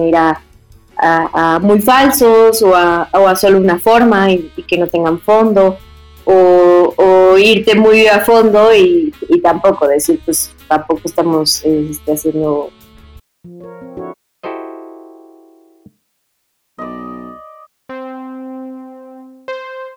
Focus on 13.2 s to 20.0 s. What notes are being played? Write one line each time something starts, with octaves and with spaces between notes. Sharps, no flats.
F3
A#4 C#5
C4
F3 D4 E4 F#4 A4 C#5
E4 F#4 G4 A4 C5 D#5
B1 D5 D#5
C4
C5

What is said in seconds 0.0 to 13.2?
ir a, a, muy falsos o a, o a, solo una forma y, que no tengan fondo, o, o irte muy a fondo y, y, tampoco decir, pues tampoco estamos este, haciendo